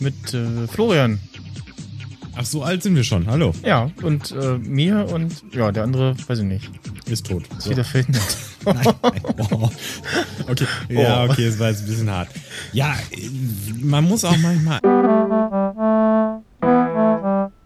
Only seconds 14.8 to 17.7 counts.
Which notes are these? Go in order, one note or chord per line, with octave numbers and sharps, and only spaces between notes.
G3 B3 G4
B3
A3
A3
G3
A3
E3 B3 E4
A3
G3